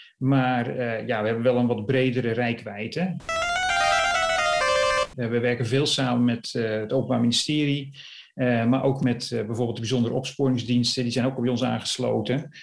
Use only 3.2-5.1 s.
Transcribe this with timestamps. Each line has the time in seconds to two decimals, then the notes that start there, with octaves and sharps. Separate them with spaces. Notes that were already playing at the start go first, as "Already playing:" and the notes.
3.29 E5
3.42 F5
3.56 F#5
3.69 F5 G5
3.81 D#5
3.92 E5
4.04 F5
4.15 E5 F#5
4.29 F#5
4.38 D#5 F5
4.61 C5 D5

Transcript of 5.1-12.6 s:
we werken veel samen met het Openbaar Ministerie. Uh, maar ook met uh, bijvoorbeeld de bijzondere opsporingsdiensten, die zijn ook bij ons aangesloten.